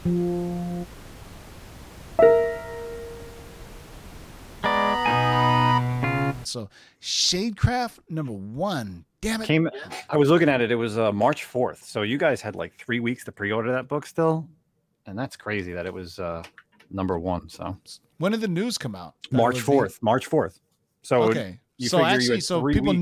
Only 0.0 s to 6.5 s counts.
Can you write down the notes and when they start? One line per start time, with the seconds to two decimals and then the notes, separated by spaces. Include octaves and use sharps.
0.05 F3
2.19 A#4 E5
4.64 G#3 B3 D5 A#5 B5
5.06 B2 D#4 G#5
6.03 C#3 F4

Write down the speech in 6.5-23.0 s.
So Shadecraft number one, Damn it. Came. I was looking at it. It was uh, March fourth. So you guys had like three weeks to pre-order that book still, and that's crazy that it was uh, number one. So when did the news come out? March fourth. March fourth. So Okay. you so actually, so people weeks.